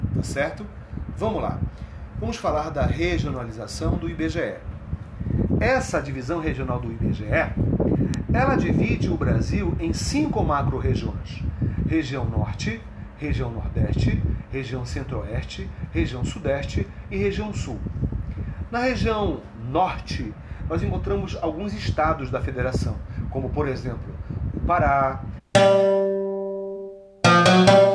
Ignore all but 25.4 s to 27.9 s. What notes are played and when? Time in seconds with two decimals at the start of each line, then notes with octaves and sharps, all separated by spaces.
25.55 G3
27.24 F3
27.46 F#3
27.67 G3